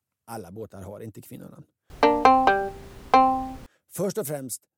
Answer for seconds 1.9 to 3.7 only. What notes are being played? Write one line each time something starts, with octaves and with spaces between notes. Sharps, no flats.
A#3 D4
C4
G3
C4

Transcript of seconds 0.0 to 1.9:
alla båtar har inte kvinnonamn.